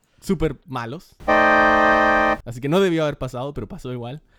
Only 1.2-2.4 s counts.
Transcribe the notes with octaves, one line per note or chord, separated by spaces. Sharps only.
A3 D#4 C5 D5 D#5 G5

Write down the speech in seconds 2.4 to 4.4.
Así que no debió haber pasado, pero pasó igual.